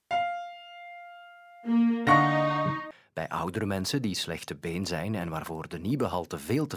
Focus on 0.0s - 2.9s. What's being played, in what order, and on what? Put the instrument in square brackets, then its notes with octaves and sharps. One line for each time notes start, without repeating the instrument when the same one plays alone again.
[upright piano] F5
[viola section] A#3
[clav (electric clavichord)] D3 F5 F#5 [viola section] D#4 [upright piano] C#6 A#6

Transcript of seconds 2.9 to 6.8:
Bij oudere mensen die slecht te been zijn en waarvoor de nieuwe halte veel te